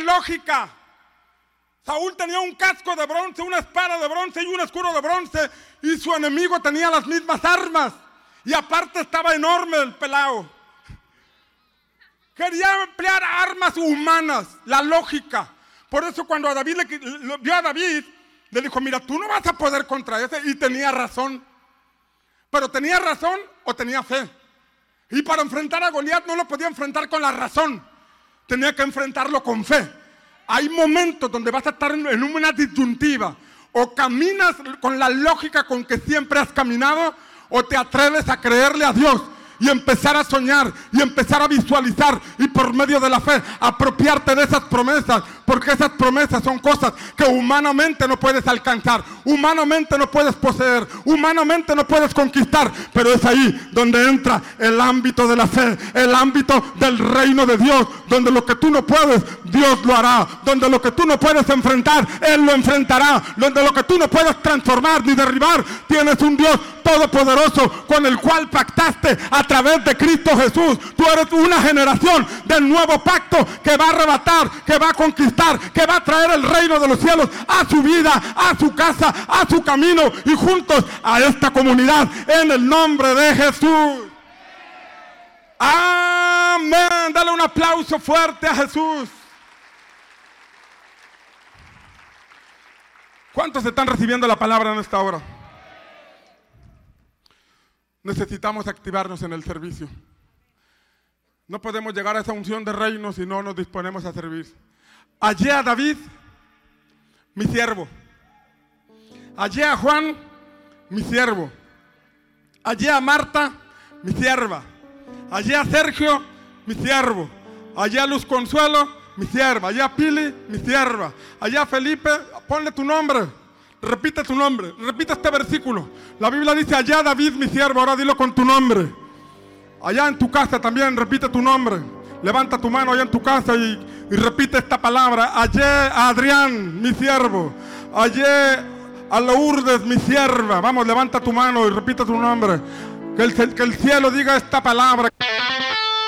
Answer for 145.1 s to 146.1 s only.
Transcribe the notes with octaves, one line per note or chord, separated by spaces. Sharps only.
B3
A3
B3
C4
C4
A4